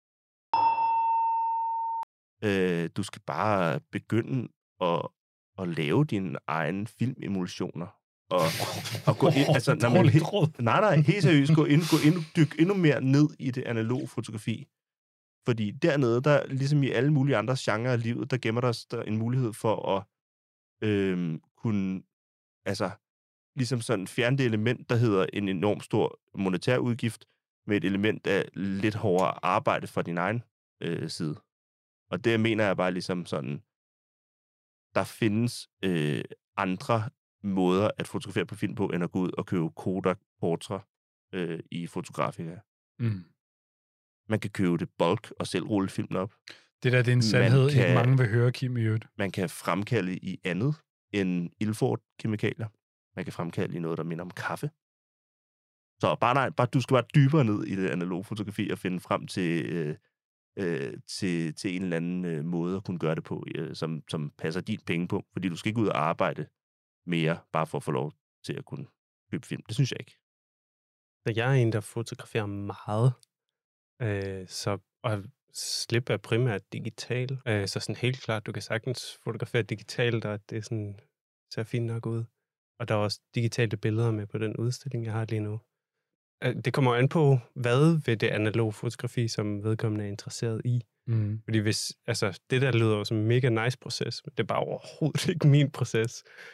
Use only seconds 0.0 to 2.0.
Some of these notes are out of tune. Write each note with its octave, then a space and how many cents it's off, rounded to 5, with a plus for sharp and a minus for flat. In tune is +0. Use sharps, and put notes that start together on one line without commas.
A#5 -40